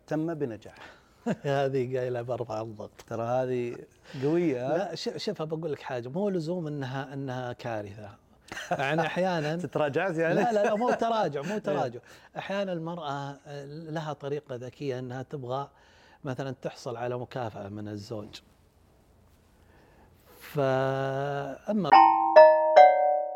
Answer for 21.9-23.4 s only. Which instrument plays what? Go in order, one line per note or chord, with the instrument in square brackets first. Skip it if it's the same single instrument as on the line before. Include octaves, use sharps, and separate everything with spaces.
[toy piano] E4 G5 A5 A#5 C6
D#5 F5 A#5
C#5 D5 F5 F#5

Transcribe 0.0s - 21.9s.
تم بنجاح. هذه قايلة برفع الضغط ترى هذه قوية لا شوف بقول لك حاجة. مو لزوم إنها إنها كارثة. يعني أحيانا تتراجعت يعني؟ لا لا لا مو تراجع مو تراجع. أحيانا المرأة لها طريقة ذكية إنها تبغى مثلا تحصل على مكافأة من الزوج. فأما